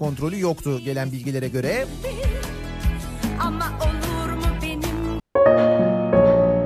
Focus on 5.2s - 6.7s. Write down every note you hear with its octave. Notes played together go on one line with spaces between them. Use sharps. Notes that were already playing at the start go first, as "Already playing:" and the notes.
C#5
A#2 D#5
F#3
A#1 C#5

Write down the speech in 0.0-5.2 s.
kontrolü yoktu gelen bilgilere göre. ama olur mu benim